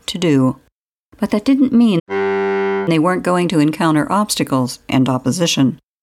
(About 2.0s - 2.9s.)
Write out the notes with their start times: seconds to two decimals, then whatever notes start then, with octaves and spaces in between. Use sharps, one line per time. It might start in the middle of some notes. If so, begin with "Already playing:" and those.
2.10 G2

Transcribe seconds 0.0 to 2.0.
to do. But that didn't mean